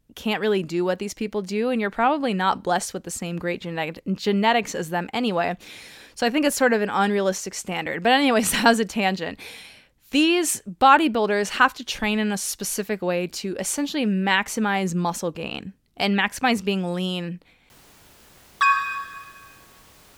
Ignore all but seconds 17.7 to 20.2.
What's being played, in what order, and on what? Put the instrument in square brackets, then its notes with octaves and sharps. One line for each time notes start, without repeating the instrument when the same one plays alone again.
[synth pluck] C#6 D#6 G6 G#6 D#7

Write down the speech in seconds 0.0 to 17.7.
can't really do what these people do, and you're probably not blessed with the same great genetic- genetics as them anyway. So I think it's sort of an unrealistic standard. But, anyways, that was a tangent. These bodybuilders have to train in a specific way to essentially maximize muscle gain and maximize being lean.